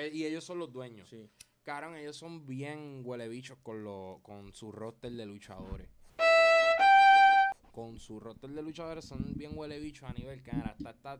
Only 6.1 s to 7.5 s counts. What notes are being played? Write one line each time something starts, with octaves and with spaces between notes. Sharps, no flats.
E5
G5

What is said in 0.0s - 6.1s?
Eh, y ellos son los dueños. Sí. Cabrón, ellos son bien huele bichos con, lo, con su roster de luchadores.